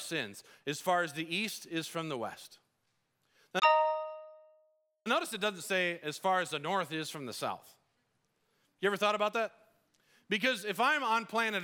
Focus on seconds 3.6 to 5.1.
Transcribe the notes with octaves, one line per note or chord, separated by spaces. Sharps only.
D#5 A#5 D#6